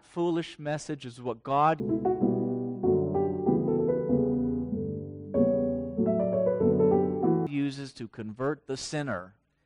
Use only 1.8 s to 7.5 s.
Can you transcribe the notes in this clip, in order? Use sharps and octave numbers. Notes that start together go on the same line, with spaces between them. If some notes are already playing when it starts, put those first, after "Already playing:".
Already playing: C#2 B2 A3
E4
F#4
B2 G3 B3 E4
F#2 D3 F#3 F#4
G4
D2 C#3 E3 G3 B3 G4
A4
A4
B4
E2 C#3 G3 B3
G2 D3 A3
E2 C#3 G3 B3 C#5
A2 F#3 A3
E5
D5
C#5
B4
F#2 D3 F#3 B3 A4
A4
G4
E3 A3 F#4